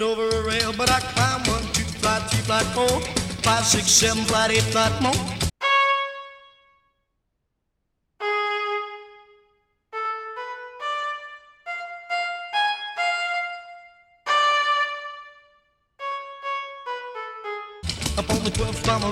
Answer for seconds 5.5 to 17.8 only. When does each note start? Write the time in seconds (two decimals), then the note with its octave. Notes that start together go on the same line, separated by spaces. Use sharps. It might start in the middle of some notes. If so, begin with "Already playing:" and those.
5.61 C#5
8.21 G#4
9.94 A4
10.37 B4
10.81 D5
11.67 F5
12.10 F5
12.53 G#5
12.97 F5
14.27 D5
16.00 C#5
16.43 C#5
16.87 B4
17.15 A4
17.44 G#4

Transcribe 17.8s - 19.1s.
Up on the 12th, I'm